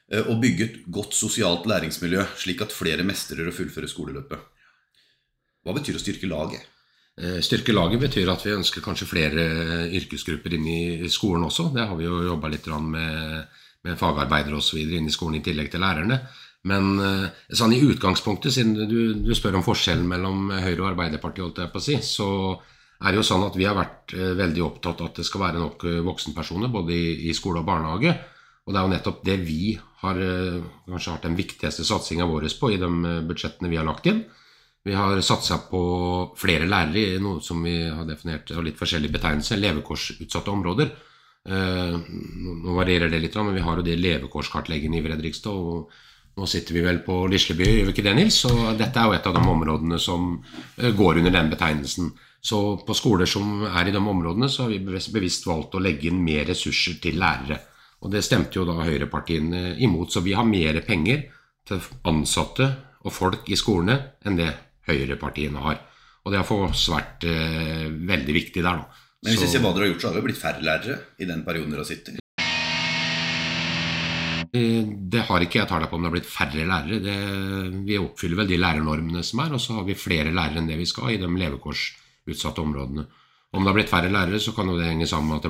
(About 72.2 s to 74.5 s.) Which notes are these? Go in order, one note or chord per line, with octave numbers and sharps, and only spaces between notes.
E2 D#4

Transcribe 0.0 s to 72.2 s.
og bygge et godt sosialt læringsmiljø, slik at flere mestrer og fullfører skoleløpet. Hva betyr å styrke laget? Eh, styrke laget betyr at vi ønsker kanskje flere yrkesgrupper inn i skolen også. Det har vi jo jobba litt med, med fagarbeidere osv. inn i skolen i tillegg til lærerne. Men eh, sånn i utgangspunktet, siden du, du spør om forskjellen mellom Høyre og Arbeiderpartiet, holdt jeg på å si, så er det jo sånn at vi har vært eh, veldig opptatt av at det skal være nok voksenpersoner både i, i skole og barnehage. Og det er jo nettopp det vi har kanskje hatt den viktigste satsinga vår på i de budsjettene vi har lagt inn. Vi har satsa på flere lærere i noe som vi har definert av litt forskjellige betegnelser, levekårsutsatte områder. Eh, nå varierer det litt, men vi har jo det levekårskartleggende i Fredrikstad. og Nå sitter vi vel på Lisleby, gjør vi ikke det, Nils? Så dette er jo et av de områdene som eh, går under den betegnelsen. Så på skoler som er i de områdene, så har vi bevisst valgt å legge inn mer ressurser til lærere. Og det stemte jo da høyrepartiene imot, så vi har mer penger til ansatte og folk i skolene enn det høyrepartiene har. Og det har for oss vært eh, veldig viktig der. Da. Men hvis vi ser hva dere har gjort, så har det blitt færre lærere i den perioden dere har sittet?